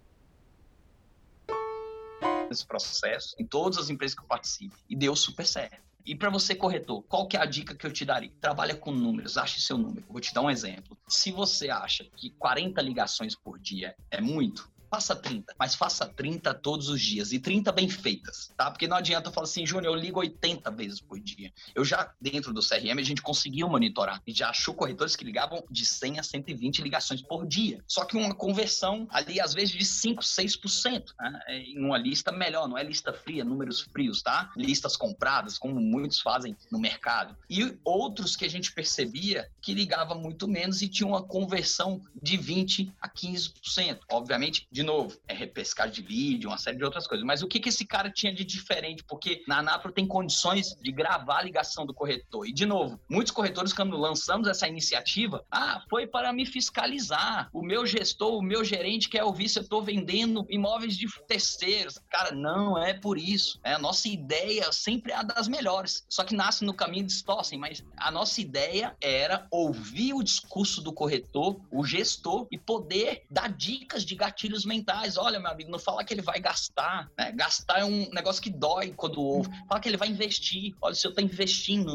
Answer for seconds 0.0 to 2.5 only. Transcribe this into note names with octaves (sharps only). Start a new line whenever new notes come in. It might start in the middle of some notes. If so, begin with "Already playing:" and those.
A4 C#6
D#4 F4 C#5 F#5 B5 C6